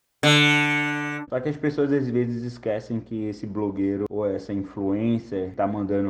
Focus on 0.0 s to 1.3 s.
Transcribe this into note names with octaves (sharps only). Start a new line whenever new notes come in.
D3